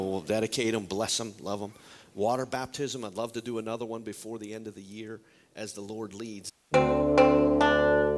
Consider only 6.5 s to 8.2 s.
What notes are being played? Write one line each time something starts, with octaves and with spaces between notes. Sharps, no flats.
D2 D3 C4
C4
D4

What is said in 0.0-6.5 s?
We'll dedicate them, bless them, love them. water baptism. I'd love to do another one before the end of the year as the Lord leads.